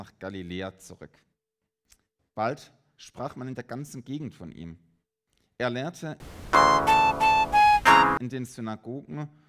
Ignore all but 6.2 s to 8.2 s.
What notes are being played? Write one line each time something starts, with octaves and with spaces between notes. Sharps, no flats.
D2 C#3 E3 C6
A5
A5
G#5
C#3 E3 G#3 C4 A#5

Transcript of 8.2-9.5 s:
in den Synagogen